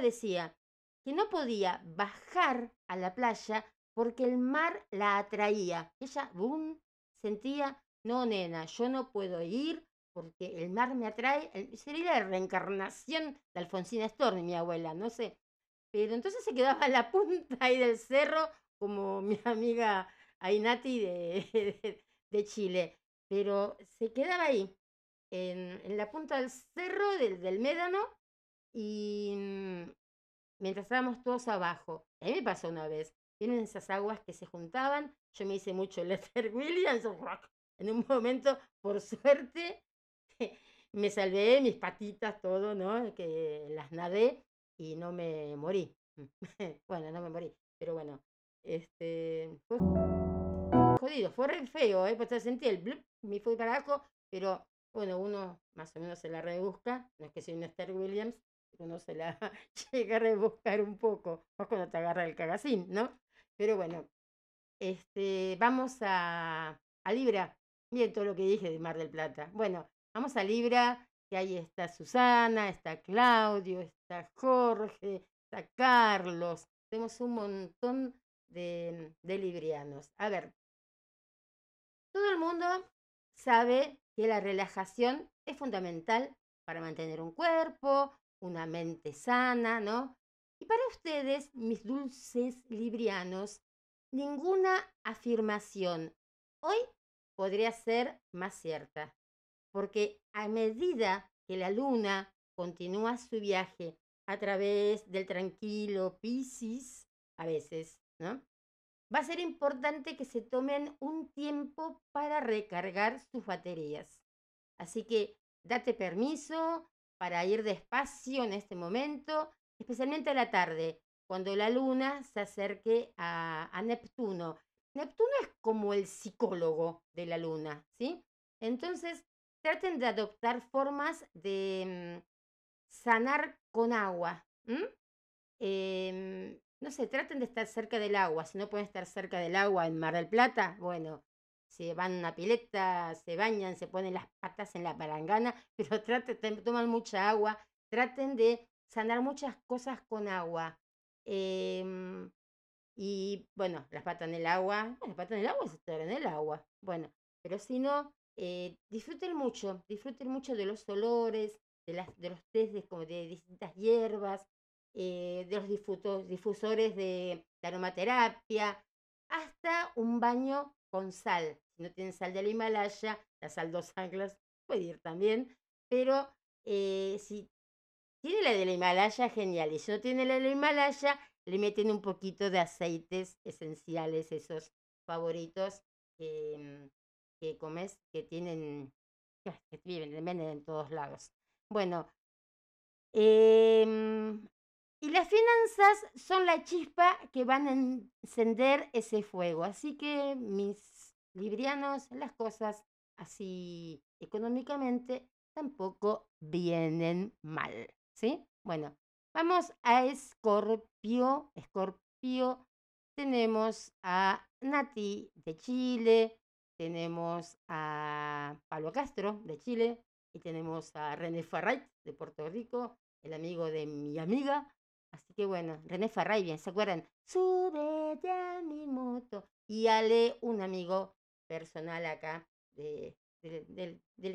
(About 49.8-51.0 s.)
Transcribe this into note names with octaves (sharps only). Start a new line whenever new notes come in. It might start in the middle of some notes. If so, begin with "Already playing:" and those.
Already playing: F#1 E2 C#3 F#3
E5
B2 B3 E4 F#5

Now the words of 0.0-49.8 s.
decía que no podía bajar a la playa porque el mar la atraía. Ella, boom, sentía, no, nena, yo no puedo ir porque el mar me atrae. Sería la reencarnación de Alfonsina Storni, mi abuela, no sé. Pero entonces se quedaba en la punta ahí del cerro como mi amiga Ainati de, Chile, pero se quedaba ahí, en, la punta del cerro del, del, Médano, y mm, mientras estábamos todos abajo. A mí me pasó una vez, vienen esas aguas que se juntaban, yo me hice mucho Lester Williams, en un momento, por suerte, me salvé mis patitas, todo, ¿no? Que las nadé y no me morí. bueno, no me morí, pero bueno, este, fue